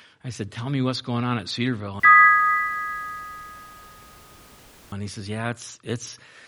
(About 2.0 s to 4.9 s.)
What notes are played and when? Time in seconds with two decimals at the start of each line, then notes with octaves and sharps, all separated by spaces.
2.03 D#6 G#6 B6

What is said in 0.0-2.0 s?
I said, tell me what's going on at Cedarville.